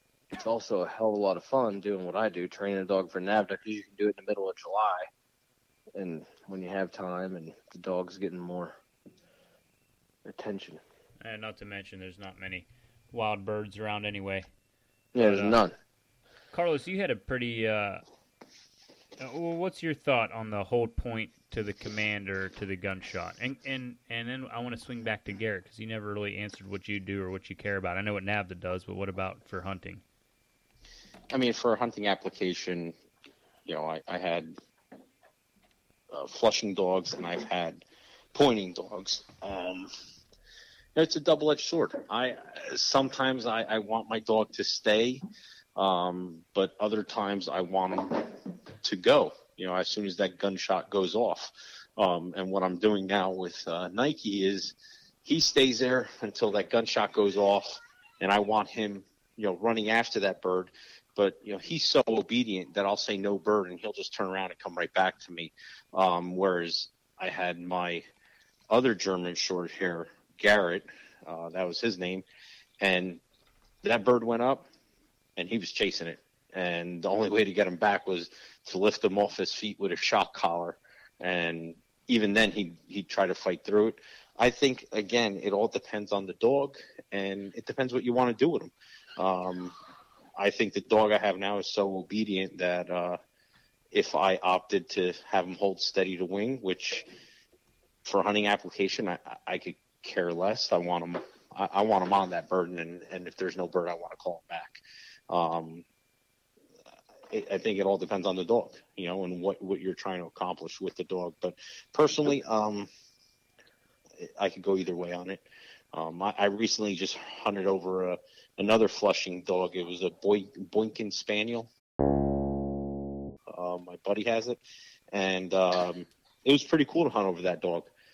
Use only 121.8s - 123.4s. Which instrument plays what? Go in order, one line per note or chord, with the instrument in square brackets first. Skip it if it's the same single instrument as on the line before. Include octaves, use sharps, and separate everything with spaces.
[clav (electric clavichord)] C#2